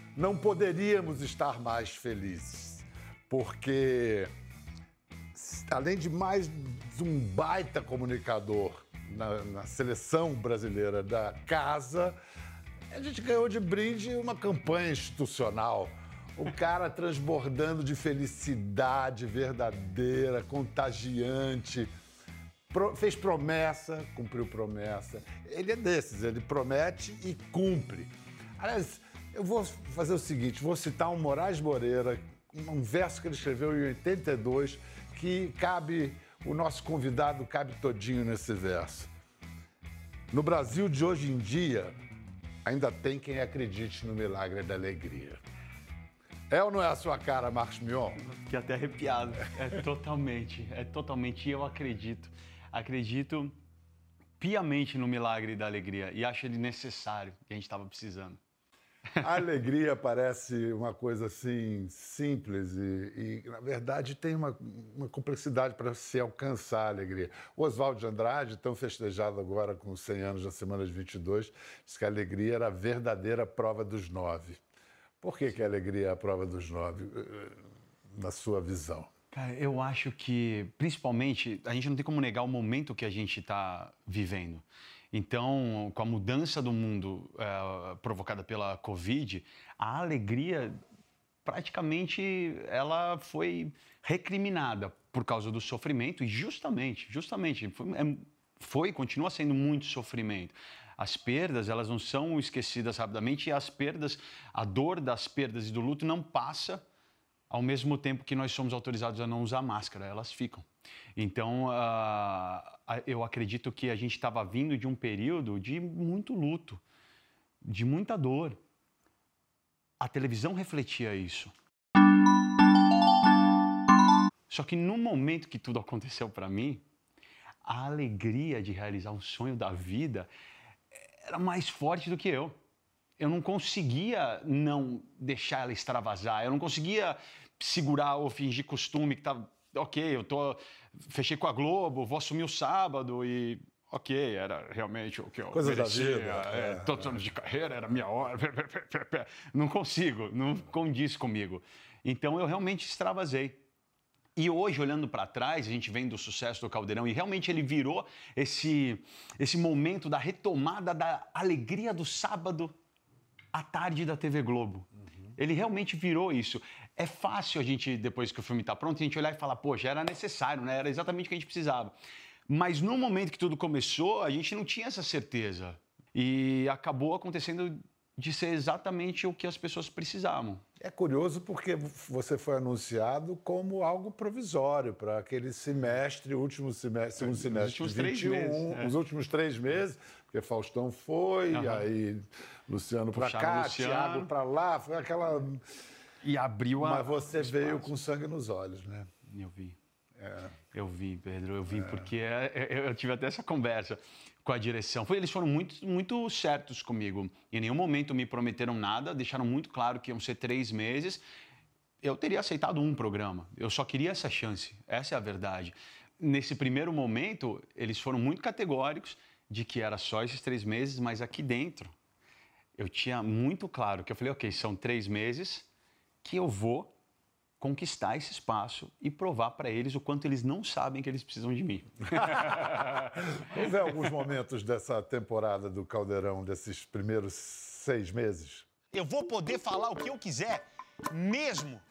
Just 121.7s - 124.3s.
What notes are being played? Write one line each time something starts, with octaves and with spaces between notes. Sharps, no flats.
G3 B3 D4
B5
G3 B3 D4 A5
G5
F5
A5
G5
G3 B3 D4 A5
G3 B3 D4 C6
B5
A5